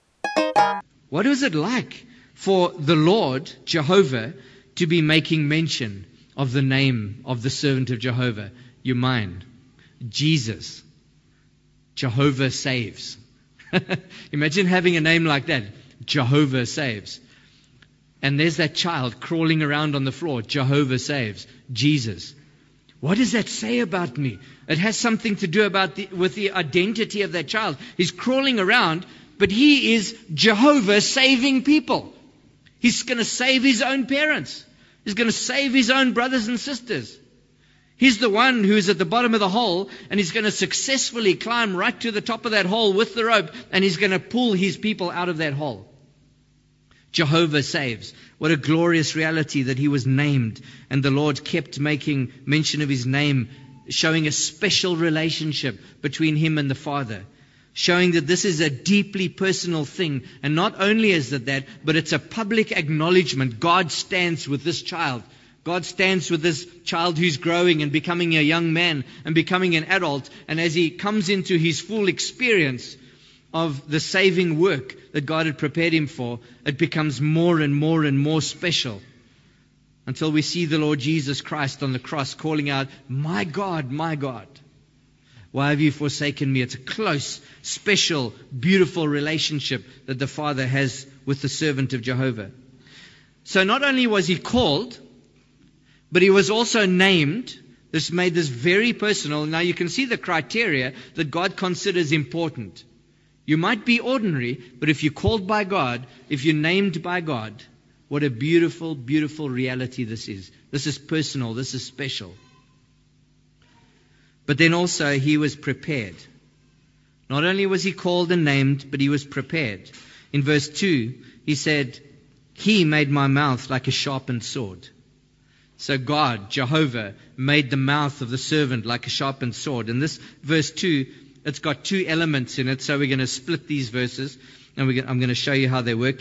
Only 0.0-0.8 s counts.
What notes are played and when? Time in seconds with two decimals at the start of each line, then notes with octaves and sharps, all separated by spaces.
0.24 G#5
0.36 D#4 C5
0.56 G3 A#4 D#5 G#5